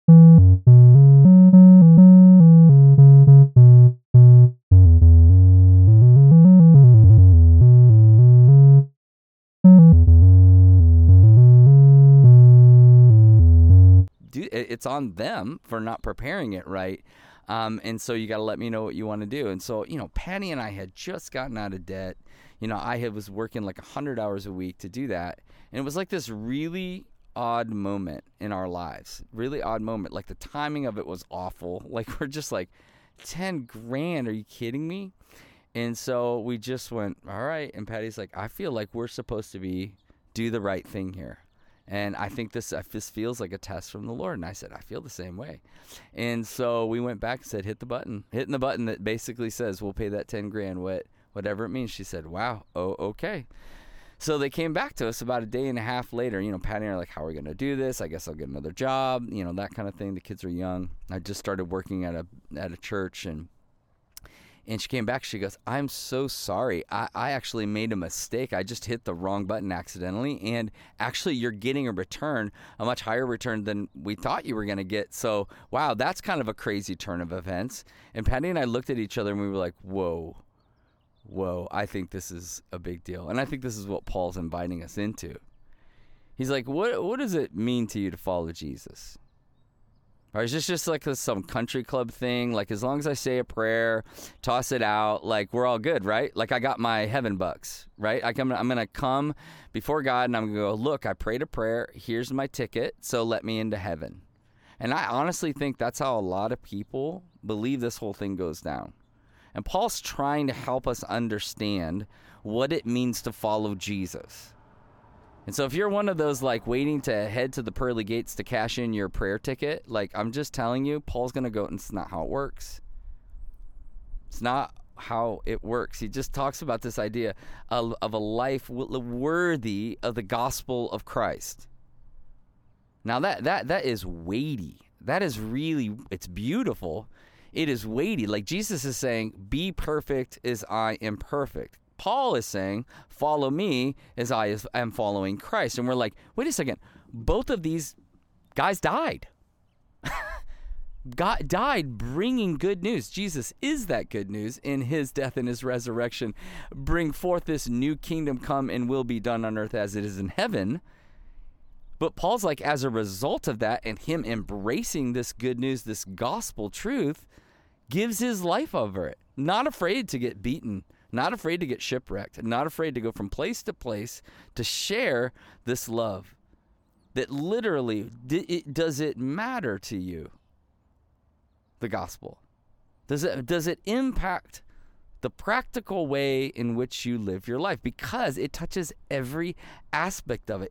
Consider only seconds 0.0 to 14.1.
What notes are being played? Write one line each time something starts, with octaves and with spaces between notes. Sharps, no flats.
E3
F#2
B2
C#3
F#3
F#3
E3
F#3
E3
C#3
C#3
C#3
B2
B2
F#2
E2
E2
F#2
A2
B2
C#3
E3
F#3
E3
C#3
B2
A2
F#2
A2
F#2
E2
B2
A2
B2
C#3
F#3
E3
E2
E2
F#2
E2
F#2
A2
B2
C#3
B2
A2
E2
F#2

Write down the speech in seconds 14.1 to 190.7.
do it's on them for not preparing it right. Um, and so you got to let me know what you want to do. And so, you know, Patty and I had just gotten out of debt. You know, I had, was working like 100 hours a week to do that. And it was like this really odd moment in our lives. Really odd moment. Like the timing of it was awful. Like we're just like, 10 grand. Are you kidding me? And so we just went, all right. And Patty's like, I feel like we're supposed to be do the right thing here. And I think this this feels like a test from the Lord. And I said, I feel the same way. And so we went back and said, hit the button, hitting the button that basically says we'll pay that ten grand, what whatever it means. She said, Wow, oh okay. So they came back to us about a day and a half later. You know, Patty and I are like, "How are we going to do this? I guess I'll get another job." You know, that kind of thing. The kids are young. I just started working at a at a church, and and she came back. She goes, I'm so sorry. I, I actually made a mistake. I just hit the wrong button accidentally. And actually, you're getting a return, a much higher return than we thought you were going to get. So, wow, that's kind of a crazy turn of events. And Patty and I looked at each other and we were like, whoa, whoa, I think this is a big deal. And I think this is what Paul's inviting us into. He's like, what, what does it mean to you to follow Jesus? Or is this just like some country club thing? Like, as long as I say a prayer, toss it out, like, we're all good, right? Like, I got my heaven bucks, right? I come, I'm going to come before God and I'm going to go, look, I prayed a prayer. Here's my ticket. So let me into heaven. And I honestly think that's how a lot of people believe this whole thing goes down. And Paul's trying to help us understand what it means to follow Jesus. And so if you're one of those like waiting to head to the pearly gates to cash in your prayer ticket, like I'm just telling you, Paul's going to go and it's not how it works. It's not how it works. He just talks about this idea of, of a life worthy of the gospel of Christ. Now that that that is weighty. That is really it's beautiful. It is weighty. Like Jesus is saying, "Be perfect as I am perfect." Paul is saying, follow me as I am following Christ. And we're like, wait a second, both of these guys died. God died bringing good news. Jesus is that good news in his death and his resurrection. Bring forth this new kingdom come and will be done on earth as it is in heaven. But Paul's like, as a result of that and him embracing this good news, this gospel truth, gives his life over it, not afraid to get beaten, not afraid to get shipwrecked, not afraid to go from place to place to share this love. That literally, does it matter to you? The gospel. Does it, does it impact the practical way in which you live your life? Because it touches every aspect of it.